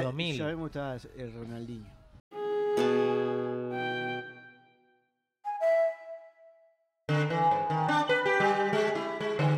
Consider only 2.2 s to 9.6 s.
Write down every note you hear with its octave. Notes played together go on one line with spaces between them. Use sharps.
G#4
B2 F#5 A5
G5
G#5
E5
D3
E3
G#2
D#3
D4
B4
G4
G3
G#3
E4
G#3
D3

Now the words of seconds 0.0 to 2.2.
los 2000. Yo a mí me gustaba el Ronaldinho.